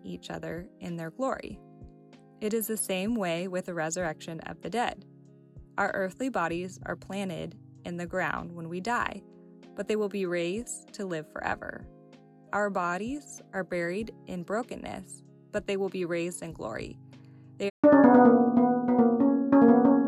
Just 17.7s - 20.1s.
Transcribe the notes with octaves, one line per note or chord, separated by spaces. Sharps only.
D4
C#4
B3
B3
A#3
B3
B3
A#3
C#4
C#4
A#3
B3
C#4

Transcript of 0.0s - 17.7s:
each other in their glory. It is the same way with the resurrection of the dead. Our earthly bodies are planted in the ground when we die, but they will be raised to live forever. Our bodies are buried in brokenness, but they will be raised in glory. They